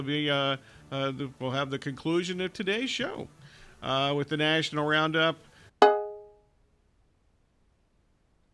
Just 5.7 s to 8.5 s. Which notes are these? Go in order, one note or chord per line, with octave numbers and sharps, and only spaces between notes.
G#4 D#5 F#5